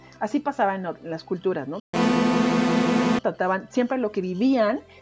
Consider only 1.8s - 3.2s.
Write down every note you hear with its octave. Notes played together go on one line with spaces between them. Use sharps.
F3 A3 B3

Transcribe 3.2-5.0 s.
Trataban siempre lo que vivían